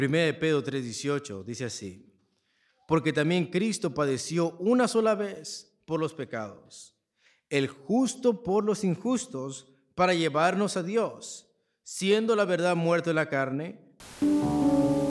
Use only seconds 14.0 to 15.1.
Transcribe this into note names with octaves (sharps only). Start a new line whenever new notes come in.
G3 D4
D2
D2 C#4
C#3